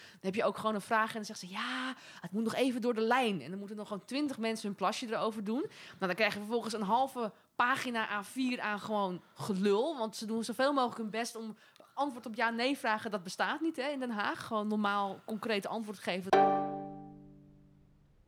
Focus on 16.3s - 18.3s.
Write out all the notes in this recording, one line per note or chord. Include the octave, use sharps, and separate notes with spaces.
D3 G3 G4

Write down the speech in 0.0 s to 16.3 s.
heb je ook gewoon een vraag en dan zegt ze... Ja, het moet nog even door de lijn. En dan moeten nog gewoon twintig mensen hun plasje erover doen. Nou, dan krijg je vervolgens een halve pagina A4 aan gewoon gelul. Want ze doen zoveel mogelijk hun best om antwoord op ja-nee vragen. Dat bestaat niet hè, in Den Haag. Gewoon normaal concreet antwoord geven,